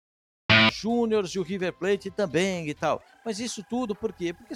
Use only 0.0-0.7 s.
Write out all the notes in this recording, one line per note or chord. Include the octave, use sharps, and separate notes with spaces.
A2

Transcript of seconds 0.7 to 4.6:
Juniors e o River Plate também e tal. Mas isso tudo por quê? Porque